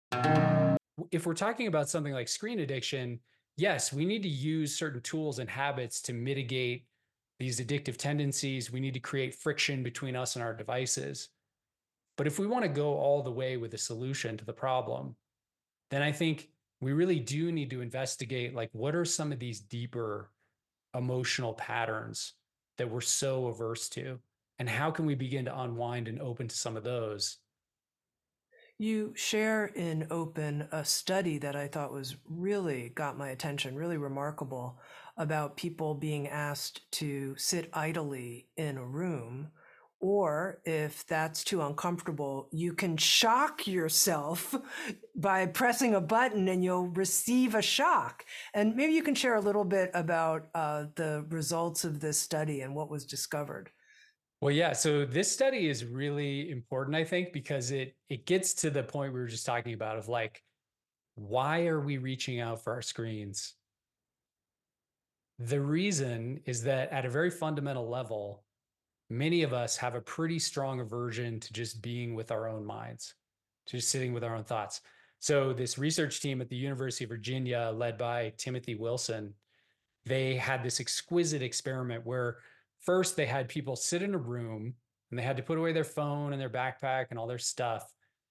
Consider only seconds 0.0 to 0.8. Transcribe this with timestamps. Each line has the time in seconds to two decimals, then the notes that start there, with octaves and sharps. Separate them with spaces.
0.12 B2
0.24 D#3
0.35 F#2